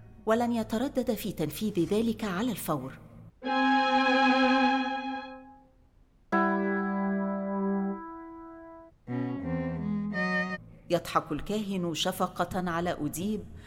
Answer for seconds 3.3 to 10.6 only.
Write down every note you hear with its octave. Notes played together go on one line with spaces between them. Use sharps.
C4 G#5
G3 E4 F#5 B5
B2 C#4
E2 C4
G#3
F#3 D#5